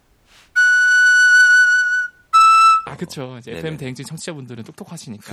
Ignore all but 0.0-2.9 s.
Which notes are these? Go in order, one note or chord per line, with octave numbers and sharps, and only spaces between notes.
F#6
E6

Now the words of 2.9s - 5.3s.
아, 네네. FM 대행진 청취자분들은 똑똑하시니까.